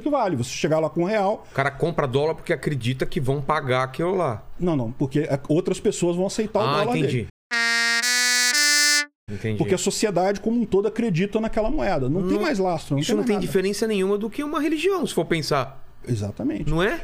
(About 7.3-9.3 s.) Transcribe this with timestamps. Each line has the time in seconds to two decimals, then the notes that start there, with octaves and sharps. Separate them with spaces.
7.52 A#3
8.02 B3
8.53 D4